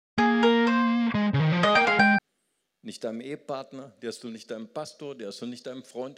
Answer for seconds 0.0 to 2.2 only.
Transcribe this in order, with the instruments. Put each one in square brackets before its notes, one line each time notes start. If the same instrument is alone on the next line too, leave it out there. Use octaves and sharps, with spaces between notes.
[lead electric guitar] A#3 [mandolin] G#4
[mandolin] A#4
C5
[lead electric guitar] G#3
C#3
D#3
F3
[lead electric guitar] G#3 [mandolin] D#5
[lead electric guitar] A#3 [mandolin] G5
[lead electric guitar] G#3 [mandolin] F5
[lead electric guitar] G#3 [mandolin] G5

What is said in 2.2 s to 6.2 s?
nicht deinem Ehepartner, die hast du nicht deinem Pastor, die hast du nicht deinem Freund